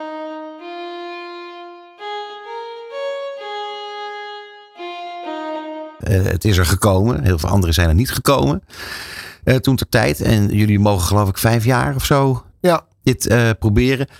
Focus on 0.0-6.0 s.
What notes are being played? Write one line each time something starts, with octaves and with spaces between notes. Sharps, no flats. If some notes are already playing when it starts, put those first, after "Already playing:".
Already playing: D#4
F4
G#4
A#4
C#5
G#4
F4
D#4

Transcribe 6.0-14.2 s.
Eh, het is er gekomen. Heel veel anderen zijn er niet gekomen. toen ter tijd. En jullie mogen geloof ik vijf jaar of zo Ja, dit proberen.